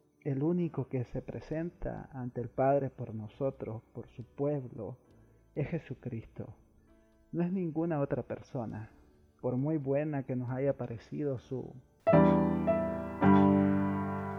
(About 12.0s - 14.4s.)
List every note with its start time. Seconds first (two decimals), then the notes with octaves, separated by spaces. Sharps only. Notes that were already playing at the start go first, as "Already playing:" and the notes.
12.07 E5
12.13 E2 E3 G3 D4 D5
12.67 E5
13.21 G2 D3 G3 D4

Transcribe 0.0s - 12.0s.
el único que se presenta ante el Padre por nosotros, por su pueblo, es Jesucristo. No es ninguna otra persona. Por muy buena que nos haya parecido su,